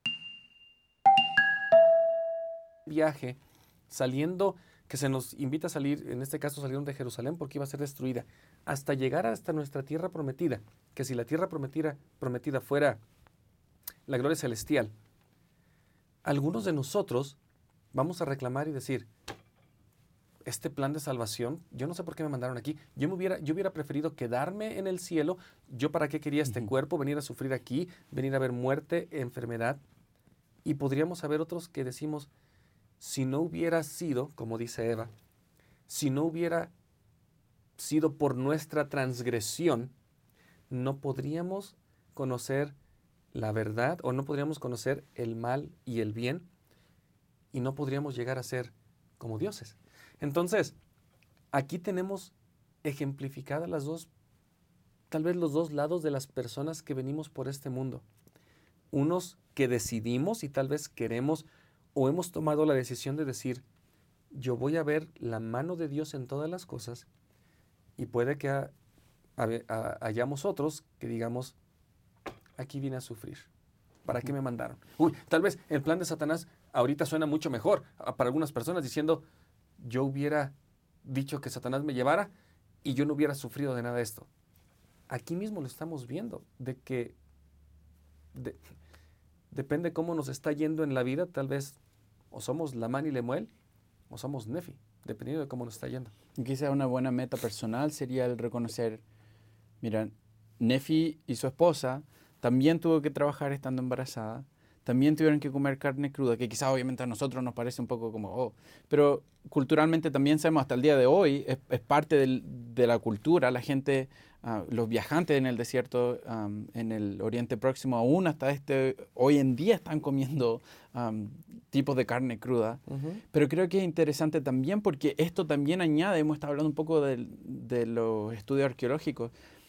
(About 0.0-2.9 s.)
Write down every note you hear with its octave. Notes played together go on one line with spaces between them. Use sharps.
F7
G5
F7
G#6
E5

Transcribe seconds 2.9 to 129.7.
viaje saliendo, que se nos invita a salir, en este caso salieron de Jerusalén porque iba a ser destruida, hasta llegar hasta nuestra tierra prometida, que si la tierra prometida, prometida fuera la gloria celestial, algunos de nosotros vamos a reclamar y decir, este plan de salvación, yo no sé por qué me mandaron aquí, yo, me hubiera, yo hubiera preferido quedarme en el cielo, yo para qué quería este cuerpo, venir a sufrir aquí, venir a ver muerte, enfermedad, y podríamos haber otros que decimos, si no hubiera sido, como dice Eva, si no hubiera sido por nuestra transgresión, no podríamos conocer la verdad o no podríamos conocer el mal y el bien y no podríamos llegar a ser como dioses. Entonces, aquí tenemos ejemplificadas las dos, tal vez los dos lados de las personas que venimos por este mundo. Unos que decidimos y tal vez queremos o hemos tomado la decisión de decir, yo voy a ver la mano de Dios en todas las cosas y puede que hayamos otros que digamos, aquí vine a sufrir. ¿Para qué me mandaron? Uy, tal vez el plan de Satanás ahorita suena mucho mejor para algunas personas diciendo, yo hubiera dicho que Satanás me llevara y yo no hubiera sufrido de nada de esto. Aquí mismo lo estamos viendo, de que depende cómo nos está yendo en la vida, tal vez o somos Lamán y Lemuel o somos Nefi, dependiendo de cómo nos está yendo. Quizá una buena meta personal sería el reconocer, mira, Nefi y su esposa también tuvo que trabajar estando embarazada, también tuvieron que comer carne cruda, que quizás obviamente a nosotros nos parece un poco como, oh, pero culturalmente también sabemos hasta el día de hoy, es, parte de la cultura, la gente, ah, los viajantes en el desierto, en el Oriente Próximo, aún hasta este, hoy en día están comiendo tipos de carne cruda, pero creo que es interesante también porque esto también añade, hemos estado hablando un poco de, de los estudios arqueológicos,